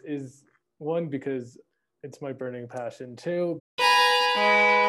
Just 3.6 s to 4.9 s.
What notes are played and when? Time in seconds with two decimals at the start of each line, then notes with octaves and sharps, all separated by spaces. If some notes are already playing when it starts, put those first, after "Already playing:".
3.79 B4 G#5 A#5
4.35 G#3